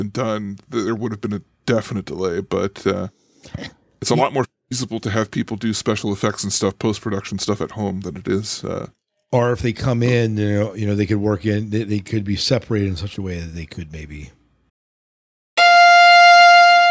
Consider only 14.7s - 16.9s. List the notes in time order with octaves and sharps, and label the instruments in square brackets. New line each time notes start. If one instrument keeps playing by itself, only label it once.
[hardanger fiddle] F5